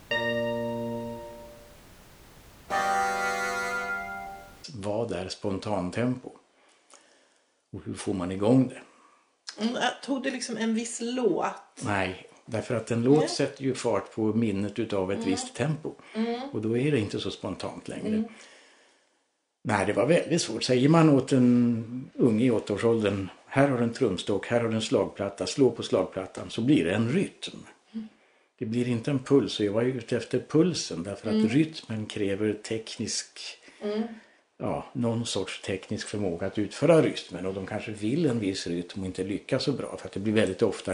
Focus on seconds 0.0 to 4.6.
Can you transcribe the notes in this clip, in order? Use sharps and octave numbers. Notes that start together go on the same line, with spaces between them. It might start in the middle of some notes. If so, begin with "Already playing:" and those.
A#2 A#4 D5 A#5
G3 B3 F#4 D5 D#5 F5 G5